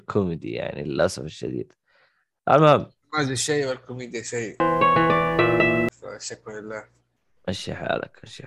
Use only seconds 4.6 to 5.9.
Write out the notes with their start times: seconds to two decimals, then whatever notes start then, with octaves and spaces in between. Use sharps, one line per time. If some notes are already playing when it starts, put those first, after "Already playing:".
Already playing: E3 B3 C5
4.81 C#5
4.96 E3
5.10 D5
5.39 A#2 E5
5.60 E5